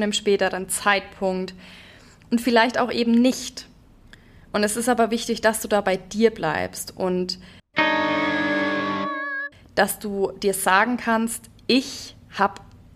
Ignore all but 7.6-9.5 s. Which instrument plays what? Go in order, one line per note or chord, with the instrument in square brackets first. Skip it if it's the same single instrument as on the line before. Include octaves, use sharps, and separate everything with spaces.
[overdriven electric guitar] G3 A4 [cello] D4 [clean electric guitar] D#4 [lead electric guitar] C#5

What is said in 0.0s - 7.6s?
einem späteren Zeitpunkt und vielleicht auch eben nicht. Und es ist aber wichtig, dass du da bei dir bleibst und